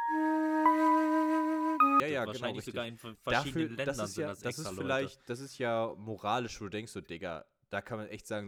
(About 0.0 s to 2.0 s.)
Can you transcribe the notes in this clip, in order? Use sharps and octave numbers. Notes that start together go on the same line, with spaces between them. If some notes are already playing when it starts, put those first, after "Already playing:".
Already playing: A#5 G#6
D#4
B5
C#4 D#6